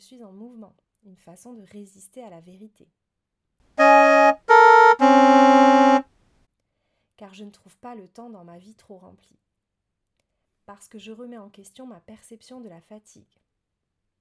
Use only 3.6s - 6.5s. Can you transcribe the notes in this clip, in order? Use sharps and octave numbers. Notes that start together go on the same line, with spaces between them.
C#4 D#5 G#5
A4 A#4
C4 C#4